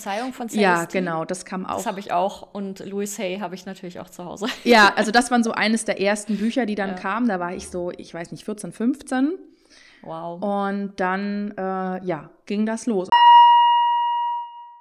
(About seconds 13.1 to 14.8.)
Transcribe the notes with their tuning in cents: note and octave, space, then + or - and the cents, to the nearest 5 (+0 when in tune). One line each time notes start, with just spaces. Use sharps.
A#5 +40